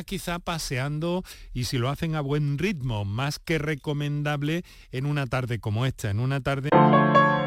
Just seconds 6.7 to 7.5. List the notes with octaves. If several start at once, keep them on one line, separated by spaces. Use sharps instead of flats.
D3 F3 A3 C5
C#5
C#5